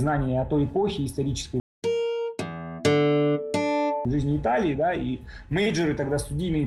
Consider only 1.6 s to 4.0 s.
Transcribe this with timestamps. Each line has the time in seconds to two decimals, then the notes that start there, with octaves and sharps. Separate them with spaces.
1.84 A#4
2.39 E2
2.85 D3
3.54 D4